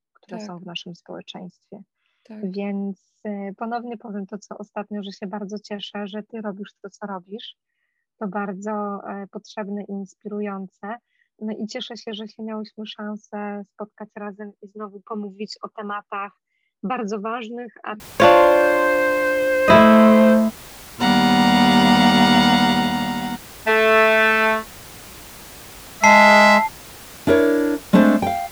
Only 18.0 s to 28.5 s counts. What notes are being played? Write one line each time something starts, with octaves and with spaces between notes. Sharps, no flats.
D4 F4 C5 C#5
A3 E4 D#5
D#2 G3 B3 F5 F#5 A#5
A3
G#3 E5 A5 C7
D4 E4 A#4 C5 C#5
G#3 A3 C4 D4 C5
F5 G5